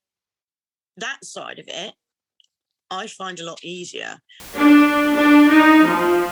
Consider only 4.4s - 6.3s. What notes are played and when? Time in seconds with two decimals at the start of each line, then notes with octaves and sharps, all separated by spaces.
4.56 D4
5.16 D4
5.49 D#4
5.84 F3